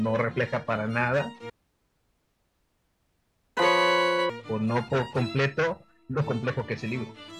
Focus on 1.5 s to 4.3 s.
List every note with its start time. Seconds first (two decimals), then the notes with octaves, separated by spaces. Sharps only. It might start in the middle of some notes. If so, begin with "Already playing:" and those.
3.57 F3 B4 C#5 B5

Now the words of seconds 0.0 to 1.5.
no refleja para nada,